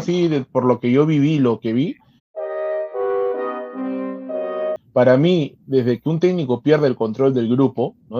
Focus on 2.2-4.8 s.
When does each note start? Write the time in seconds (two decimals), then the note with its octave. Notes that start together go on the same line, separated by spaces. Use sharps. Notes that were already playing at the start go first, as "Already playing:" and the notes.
2.37 G4 A#4 C#5 D#5
2.93 F#4 G4 B4
3.33 B3 C#4 D#4 G4 D#5
3.74 G3 C4
4.29 G3 B3 F#4 A#4 C#5 D#5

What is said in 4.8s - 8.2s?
para mí, desde que un técnico pierde el control del grupo, ¿no?